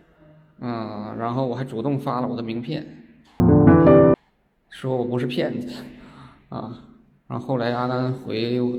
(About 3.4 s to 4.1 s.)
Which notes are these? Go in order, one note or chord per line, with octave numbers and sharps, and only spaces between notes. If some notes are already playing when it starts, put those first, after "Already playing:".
Already playing: E2 A2 F3
D3
E3
C3 D5